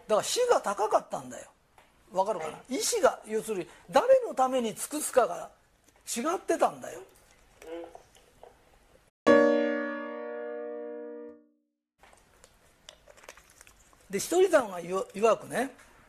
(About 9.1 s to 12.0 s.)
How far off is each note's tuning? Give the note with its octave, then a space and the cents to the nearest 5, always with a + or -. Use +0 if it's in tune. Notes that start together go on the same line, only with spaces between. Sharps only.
A#3 +35 D4 +35 C#5 +30